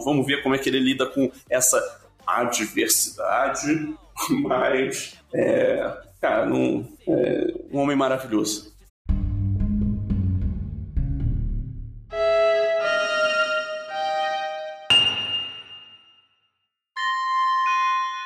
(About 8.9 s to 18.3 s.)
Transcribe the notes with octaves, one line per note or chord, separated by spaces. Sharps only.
G2
G#3
G#1
F#2
D2
C#3
D1
G#4 E5
D#5 F6
D#5 G5
F7
C6 A6 A#6 G7
F#6 D#7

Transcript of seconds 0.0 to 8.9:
vamos ver como é que ele lida com essa adversidade, mas é, cara, não, é um homem maravilhoso.